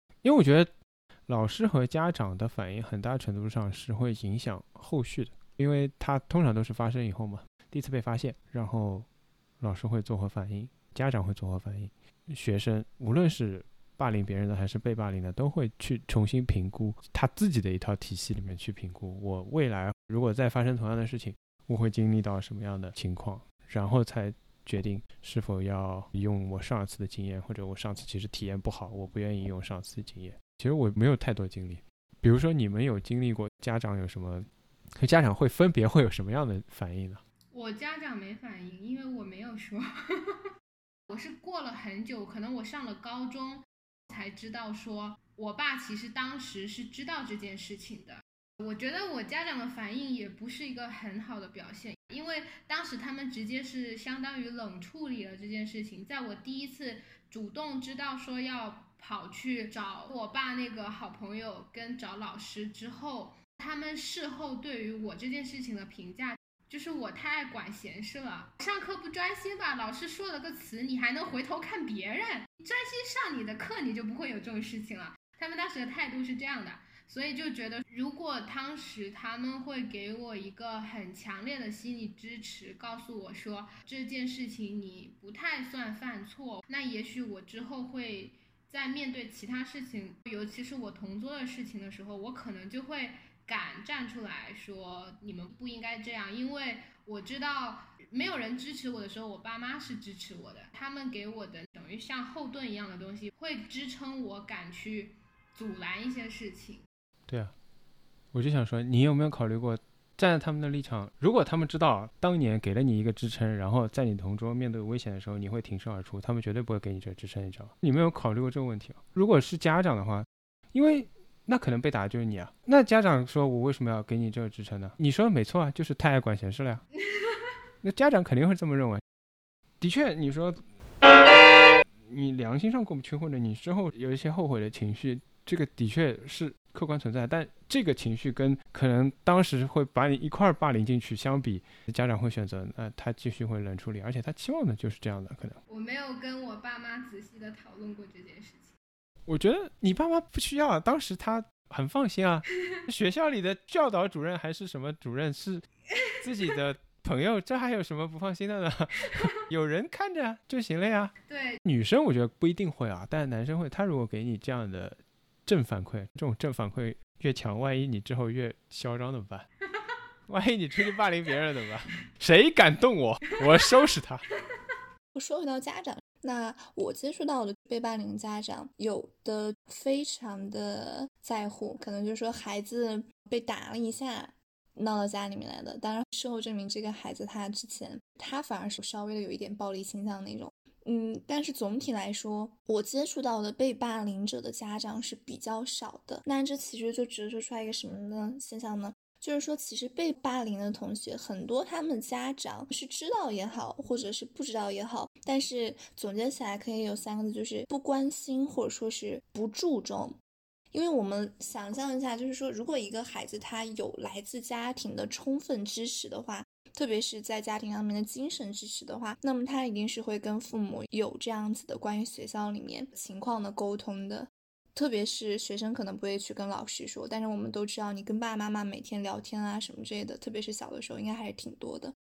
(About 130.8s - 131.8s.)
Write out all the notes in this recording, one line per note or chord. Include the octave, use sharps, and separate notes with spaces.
D3 F#3 A#3 C4 C#4
D#3 G4 A#4 B4 D5